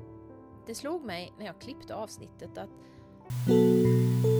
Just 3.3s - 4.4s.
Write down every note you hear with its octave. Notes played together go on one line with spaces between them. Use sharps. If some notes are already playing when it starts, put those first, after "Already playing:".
Already playing: B2
F#3 B3 F#4 A4
B2
A4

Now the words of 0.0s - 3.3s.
Det slog mig när jag klippte avsnittet att